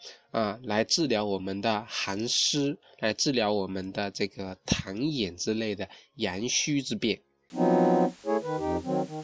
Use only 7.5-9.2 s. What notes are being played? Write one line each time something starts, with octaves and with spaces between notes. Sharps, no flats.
F3 F#3 B3 C4 D#4
A3 E4 G#4 C#5
D#3 B4
F2 D#4 G4
D#3 F#3 C4
D#3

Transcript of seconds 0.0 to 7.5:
啊，来治疗我们的寒湿，来治疗我们的这个痰饮之类的阳虚之病